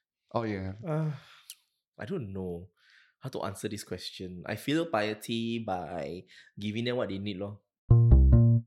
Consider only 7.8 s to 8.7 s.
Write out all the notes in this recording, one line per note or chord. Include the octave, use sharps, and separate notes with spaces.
A#2
C2
A#2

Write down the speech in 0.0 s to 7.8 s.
oh yeah. I don't know how to answer this question. I feel piety by giving them what they need, lor.